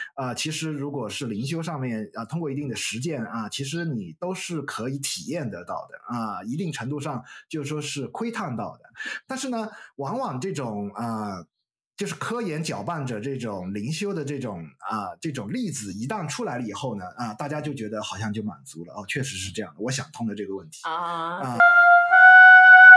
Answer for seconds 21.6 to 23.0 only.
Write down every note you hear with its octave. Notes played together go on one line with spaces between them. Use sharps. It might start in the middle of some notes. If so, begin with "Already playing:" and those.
Already playing: F5
F#5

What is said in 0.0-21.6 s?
啊、其实如果是灵修上面啊、通过一定的实践啊，其实你都是可以体验得到的啊，一定程度上就是说是窥探到的。但是呢，往往这种啊。就是科研搅拌着这种灵修的这种啊，这种例子一旦出来了以后呢，啊，大家就觉得好像就满足了哦，确实是这样的，我想通了这个问题啊。